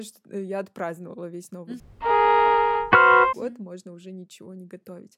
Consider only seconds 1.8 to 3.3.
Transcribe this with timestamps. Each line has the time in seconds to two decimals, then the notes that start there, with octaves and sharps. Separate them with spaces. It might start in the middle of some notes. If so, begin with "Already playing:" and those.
2.03 G#4 A#4
2.93 F#4 B4 C5 F6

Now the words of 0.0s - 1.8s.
что я отпраздновала весь Новый mm-hmm.